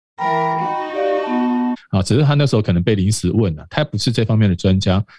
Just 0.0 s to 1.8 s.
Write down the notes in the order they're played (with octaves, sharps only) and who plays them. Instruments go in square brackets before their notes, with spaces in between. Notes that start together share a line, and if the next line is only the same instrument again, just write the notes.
[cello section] E3 A#4 [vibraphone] G5 A#5 B5
[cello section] D#4 F#4
[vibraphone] G4 D5 F5
B3 F#5 A5